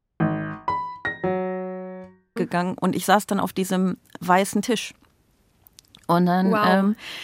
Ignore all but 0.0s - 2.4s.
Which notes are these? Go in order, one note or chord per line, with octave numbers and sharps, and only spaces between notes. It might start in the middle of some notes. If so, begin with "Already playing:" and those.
G#1
B5
A#6
F#3